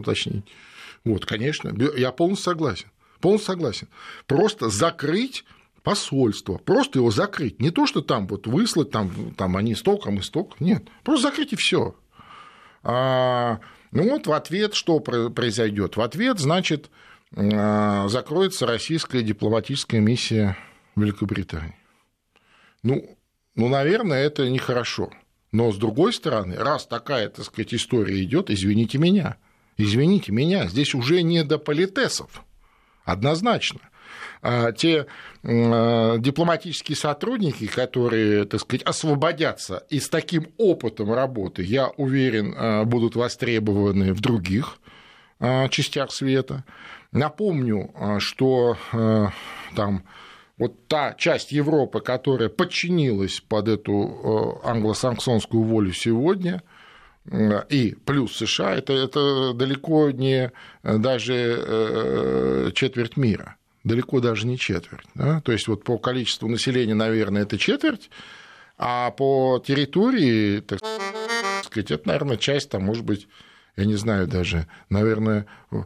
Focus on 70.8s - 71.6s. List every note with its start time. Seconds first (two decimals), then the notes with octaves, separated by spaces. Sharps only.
70.83 A3
70.98 G3
71.13 A3
71.27 A#3
71.42 G3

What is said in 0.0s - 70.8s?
уточнить. Вот, конечно, я полностью согласен. Полностью согласен. Просто закрыть посольство, просто его закрыть. Не то, что там вот выслать, там, там они столько, мы столько. Нет, просто закрыть и все. А, ну вот в ответ что произойдет? В ответ, значит, а, закроется российская дипломатическая миссия в Великобритании. Ну, ну, наверное, это нехорошо. Но с другой стороны, раз такая, так сказать, история идет, извините меня, извините меня, здесь уже не до политесов. Однозначно. А те дипломатические сотрудники, которые, так сказать, освободятся и с таким опытом работы, я уверен, а, будут востребованы в других а, частях света. Напомню, что там вот та часть Европы, которая подчинилась под эту англосаксонскую волю сегодня, и плюс США, это, это далеко не э, даже э, четверть мира, далеко даже не четверть. Да? То есть вот по количеству населения, наверное, это четверть, а по территории, так